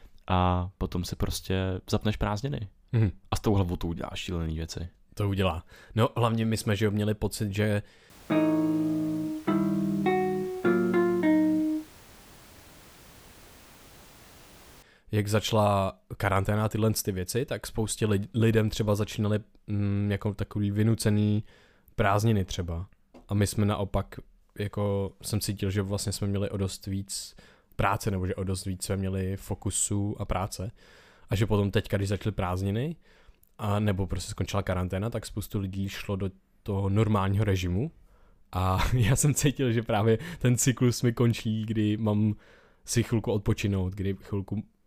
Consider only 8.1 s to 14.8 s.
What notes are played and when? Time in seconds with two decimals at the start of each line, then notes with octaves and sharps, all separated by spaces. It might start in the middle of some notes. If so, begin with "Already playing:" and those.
8.30 A2 E3 A3 D#4
9.47 G2 D#3 G3 E4
10.06 F#4
10.64 A2 F#3 A#3 F4
10.94 F4
11.23 D#4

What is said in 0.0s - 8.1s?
a potom si prostě zapneš prázdniny. Mhm. A s tou hlavou to uděláš šílený věci. to udělá. No hlavně my jsme, že jo, měli pocit, že